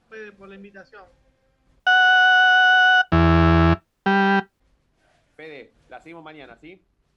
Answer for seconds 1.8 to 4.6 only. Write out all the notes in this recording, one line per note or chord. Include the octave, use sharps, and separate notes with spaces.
F#5
E2
G3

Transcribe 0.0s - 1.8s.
Fede, por la invitación.